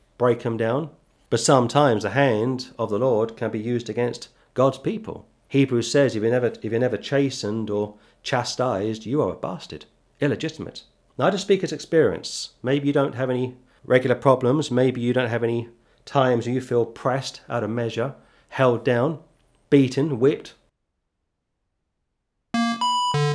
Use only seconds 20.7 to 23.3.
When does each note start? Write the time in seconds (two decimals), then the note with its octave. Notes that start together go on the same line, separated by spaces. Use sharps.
22.54 A#3
22.81 B5
23.14 D3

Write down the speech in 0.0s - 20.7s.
break them down. But sometimes the hand of the Lord can be used against God's people. Hebrews says if you're never, if you're never chastened or chastised, you are a bastard, illegitimate. Now, I just speak as experience. Maybe you don't have any regular problems. Maybe you don't have any times you feel pressed out of measure, held down, beaten, whipped